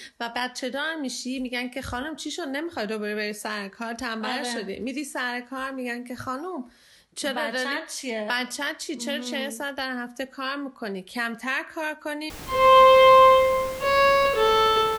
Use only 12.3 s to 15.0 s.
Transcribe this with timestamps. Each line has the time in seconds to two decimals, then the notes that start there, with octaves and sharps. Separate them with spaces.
12.50 C5 C6
13.83 C#5
14.36 A4